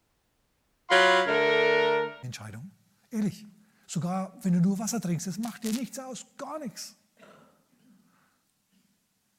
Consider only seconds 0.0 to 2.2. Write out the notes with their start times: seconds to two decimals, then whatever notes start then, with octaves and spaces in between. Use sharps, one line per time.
0.89 F#3 F4 F5 B5 C6
1.27 D3 A3 D4 A#4